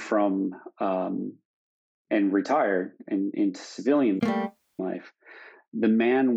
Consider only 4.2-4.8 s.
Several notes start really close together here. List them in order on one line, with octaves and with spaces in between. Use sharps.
A#3 A3 G3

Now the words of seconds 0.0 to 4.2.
from um, and retired and into civilian